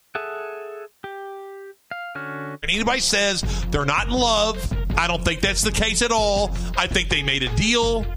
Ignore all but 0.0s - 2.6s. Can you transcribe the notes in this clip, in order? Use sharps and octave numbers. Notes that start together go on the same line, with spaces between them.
G#4 A4 E5 F#5
G4
F5
D3 C#4 F#4 F6